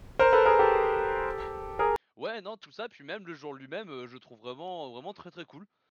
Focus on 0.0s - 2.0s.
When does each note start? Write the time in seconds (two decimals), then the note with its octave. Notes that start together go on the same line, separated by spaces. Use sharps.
0.19 A#4 C5
0.33 A4 B4
0.46 G#4 A#4
0.59 G4 A4
1.79 G#4 A#4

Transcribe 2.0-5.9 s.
ouais, non, tout ça, puis même le jour lui-même, euh, je trouve vraiment, vraiment très très cool.